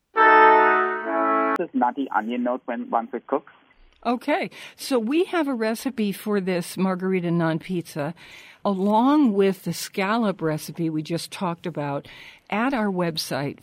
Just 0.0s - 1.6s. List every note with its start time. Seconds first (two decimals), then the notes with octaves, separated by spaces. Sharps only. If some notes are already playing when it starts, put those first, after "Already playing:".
0.16 A3 D#4 F#4 A4
1.04 A3 C#4 E4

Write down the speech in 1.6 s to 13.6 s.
this nutty onion note when once it cooks. Okay, so we have a recipe for this margarita naan pizza, along with the scallop recipe we just talked about, at our website,